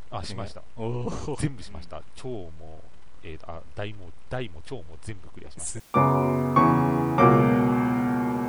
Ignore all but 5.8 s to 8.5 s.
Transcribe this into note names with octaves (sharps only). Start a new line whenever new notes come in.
F#2 C#3 F#3 B3 D6
E2 C#3 E3 C#6
C#2 B2 F#3 A#3 D6